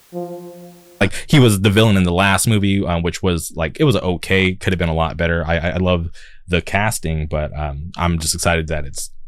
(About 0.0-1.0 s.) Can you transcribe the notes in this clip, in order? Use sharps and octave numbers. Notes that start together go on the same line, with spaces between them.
F3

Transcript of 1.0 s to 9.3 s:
like he was the villain in the last movie, um, which was like it was okay, could have been a lot better. I, I I love the casting, but um, I'm just excited that it's